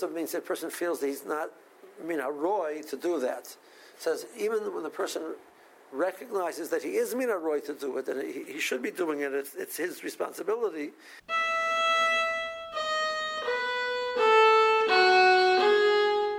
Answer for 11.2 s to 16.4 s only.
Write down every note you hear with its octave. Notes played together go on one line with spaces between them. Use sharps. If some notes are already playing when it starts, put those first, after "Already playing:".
E5
D#5
B4
A4
F#4
G#4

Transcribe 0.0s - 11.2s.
of means that a person feels that he's not, I mean, a roy to do that. It says even when the person recognizes that he is mina roy to do it, and he, he should be doing it, it's, it's, his responsibility.